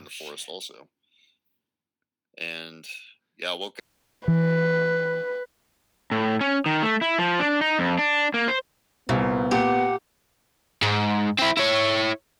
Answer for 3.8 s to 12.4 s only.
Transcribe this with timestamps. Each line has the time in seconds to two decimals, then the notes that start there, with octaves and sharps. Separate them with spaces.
4.28 E3 B4
6.11 A2
6.41 C#4
6.66 D#3
6.82 A3
7.01 E4
7.19 F3
7.40 D4
7.61 D#4
7.79 F2
7.98 D4
8.34 A#3
8.48 C5
9.09 C2 A#2 B3
9.51 A#2 G4 F#5
10.82 G#2
11.39 C4 E4
11.57 E4 C#5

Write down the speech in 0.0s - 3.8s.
the forest shit. also. And yeah, I woke